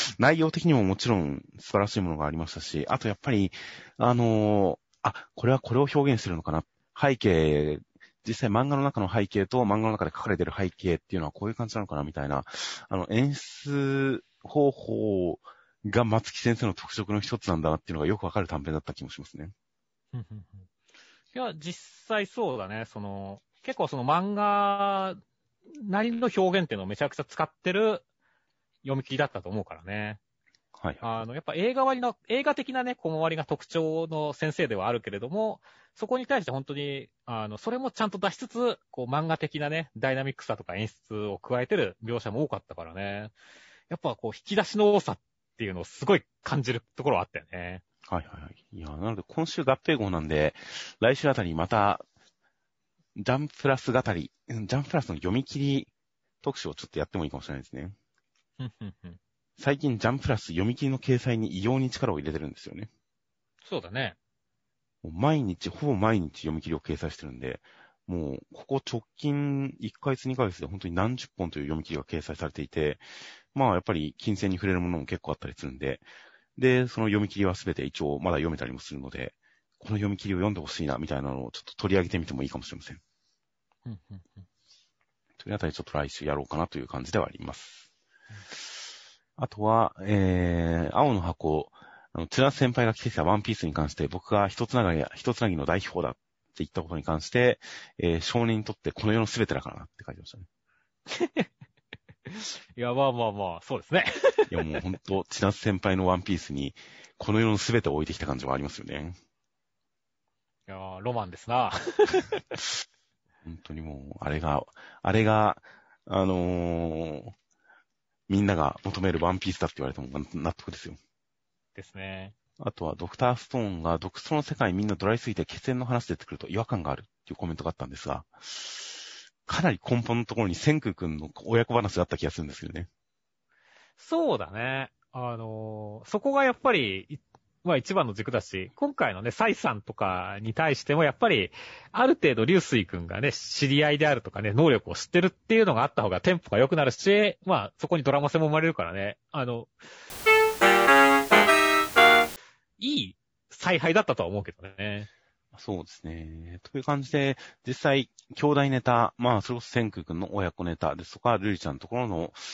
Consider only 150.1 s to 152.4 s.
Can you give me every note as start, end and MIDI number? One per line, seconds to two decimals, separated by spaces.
150.27 150.47 69
150.61 150.84 46
150.61 150.84 55
150.87 151.18 49
150.87 151.18 61
151.31 151.41 43
151.31 151.41 46
151.31 151.41 53
151.31 151.41 56
151.31 151.41 57
151.47 151.82 63
151.47 151.82 67
151.47 151.82 76
151.96 152.21 39
151.96 152.21 58
151.96 152.21 66
151.96 152.21 70
151.96 152.21 77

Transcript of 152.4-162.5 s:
いい采配だったとは思うけどね。そうですね。という感じで、実際、兄弟ネタ、まあ、それこそ千空くんの親子ネタですとか、ルリちゃんのところの、